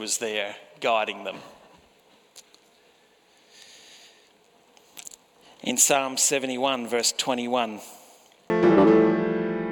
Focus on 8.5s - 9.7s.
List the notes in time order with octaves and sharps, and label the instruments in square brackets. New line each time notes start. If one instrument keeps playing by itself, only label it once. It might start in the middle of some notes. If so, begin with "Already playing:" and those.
Already playing: [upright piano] F3 A3
[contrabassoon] A#2 [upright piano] E3 G3
[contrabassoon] A2
G2
[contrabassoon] A2 [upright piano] F3 A3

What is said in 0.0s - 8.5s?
was there guiding them. In Psalm 71, verse 21,